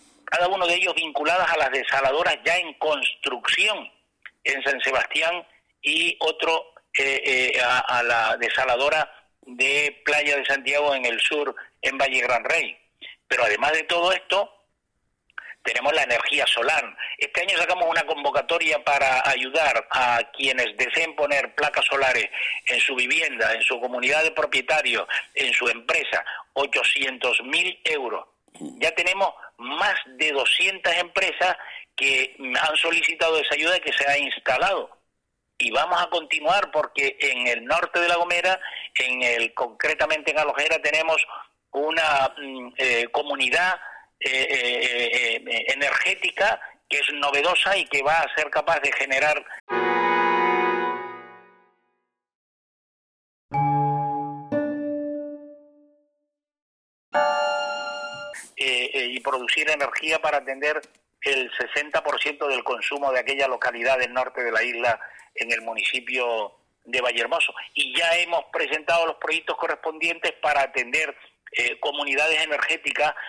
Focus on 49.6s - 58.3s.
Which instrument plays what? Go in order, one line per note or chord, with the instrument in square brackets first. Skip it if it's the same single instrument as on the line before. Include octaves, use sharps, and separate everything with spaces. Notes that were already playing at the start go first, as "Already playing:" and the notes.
[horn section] A#2 F#3 B3 F#4 G#4 B5
[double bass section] D3 [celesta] G#5
[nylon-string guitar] D4
[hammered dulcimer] D5 [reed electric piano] F#5 G#5 A5 [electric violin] F6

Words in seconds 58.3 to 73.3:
eh, eh, y producir energía para atender el 60% del consumo de aquella localidad del norte de la isla en el municipio de Vallehermoso. Y ya hemos presentado los proyectos correspondientes para atender eh, comunidades energéticas